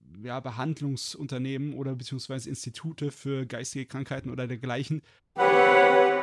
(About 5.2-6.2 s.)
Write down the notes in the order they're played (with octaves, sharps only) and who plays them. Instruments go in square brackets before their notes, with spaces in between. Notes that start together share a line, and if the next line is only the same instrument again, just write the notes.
[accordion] C4 B4 F#5 [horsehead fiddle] G4 C#5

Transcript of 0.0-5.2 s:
ja, Behandlungsunternehmen oder beziehungsweise Institute für geistige Krankheiten oder dergleichen